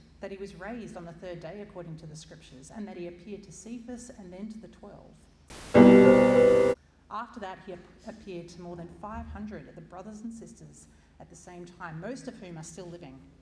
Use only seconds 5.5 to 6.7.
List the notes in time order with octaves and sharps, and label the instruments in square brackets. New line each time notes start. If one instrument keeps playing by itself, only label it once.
[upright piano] C2 B2 G3 [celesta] B4 D5
[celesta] C5
B4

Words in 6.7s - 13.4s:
After that, he appeared to more than 500 of the brothers and sisters at the same time, most of whom are still living